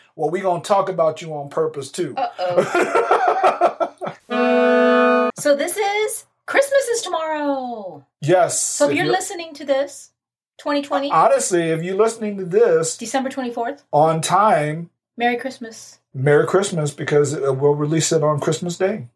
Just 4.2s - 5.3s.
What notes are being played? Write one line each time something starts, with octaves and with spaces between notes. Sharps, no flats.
A3 B3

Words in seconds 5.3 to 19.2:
so this is Christmas is tomorrow. yes. So if you're you're- listening to this, 2020, honestly, if you're listening to this December 24th, on time, Merry Christmas. Merry Christmas because uh, we'll release it on Christmas Day.